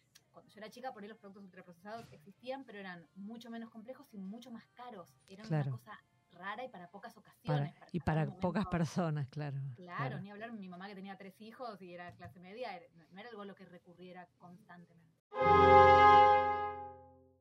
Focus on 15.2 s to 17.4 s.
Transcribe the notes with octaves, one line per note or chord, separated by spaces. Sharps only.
F2 C3 D#3 G#4 C5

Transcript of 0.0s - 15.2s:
Cuando yo era chica, por ahí los productos ultraprocesados existían, pero eran mucho menos complejos y mucho más caros. Eran Claro. una cosa rara y para pocas Para- ocasiones. y para momento. pocas personas, claro. Claro, ni hablar mi mamá que tenía tres hijos y era clase media, era- no era algo a lo que recurriera constantemente.